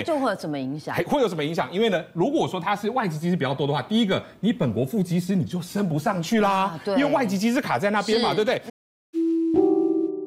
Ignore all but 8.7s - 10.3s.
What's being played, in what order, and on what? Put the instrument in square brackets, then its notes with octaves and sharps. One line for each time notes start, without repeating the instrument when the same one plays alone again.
[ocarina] E4
[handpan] D#4 F#4 G4